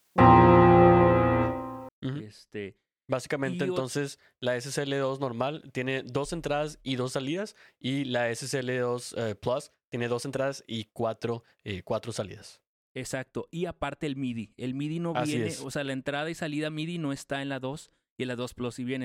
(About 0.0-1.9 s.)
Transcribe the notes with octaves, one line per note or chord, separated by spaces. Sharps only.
A#1 E2 F3 C4 A#5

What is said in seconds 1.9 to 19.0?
Uh -huh. Este. Básicamente, entonces, la SSL2 normal tiene dos entradas y dos salidas, y la SSL2 eh, Plus tiene dos entradas y cuatro, eh, cuatro salidas. Exacto. Y aparte el MIDI. El MIDI no Así viene, es. o sea, la entrada y salida MIDI no está en la 2 y en la 2 Plus sí viene.